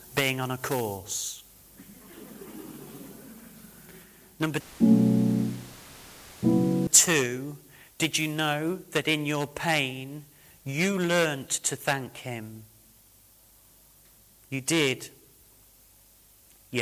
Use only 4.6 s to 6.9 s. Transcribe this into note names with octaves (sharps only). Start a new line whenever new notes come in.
B2 F#3 A3 C#4 F4
C#3 F#3 B3 E4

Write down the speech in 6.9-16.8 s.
two, did you know that in your pain you learnt to thank Him? You did. You